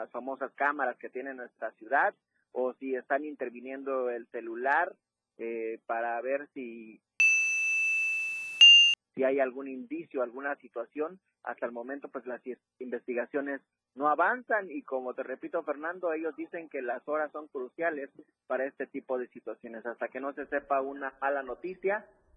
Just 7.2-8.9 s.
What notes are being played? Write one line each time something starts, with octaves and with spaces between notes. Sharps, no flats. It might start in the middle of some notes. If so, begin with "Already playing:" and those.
Already playing: E7
F7